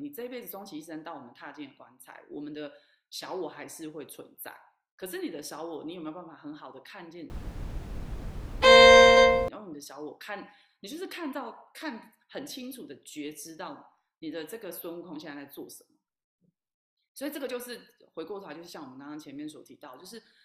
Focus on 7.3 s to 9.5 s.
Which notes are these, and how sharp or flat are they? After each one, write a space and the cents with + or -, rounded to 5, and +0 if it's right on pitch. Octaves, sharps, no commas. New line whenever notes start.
A#3 +0 C5 +0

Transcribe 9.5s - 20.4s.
然后你的小我看，你就是看到看很清楚的觉知到你的这个孙悟空现在在做什么。所以这个就是回过头来，就是像我们刚刚前面所提到，就是